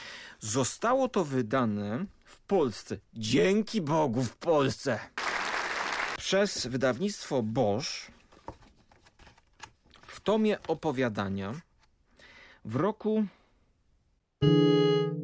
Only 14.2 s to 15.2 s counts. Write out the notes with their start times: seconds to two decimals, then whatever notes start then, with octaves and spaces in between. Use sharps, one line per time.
14.42 D3 E3 G#4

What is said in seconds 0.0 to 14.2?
Zostało to wydane w Polsce. Dzięki Bogu w Polsce! Przez wydawnictwo Bosch w tomie opowiadania w roku.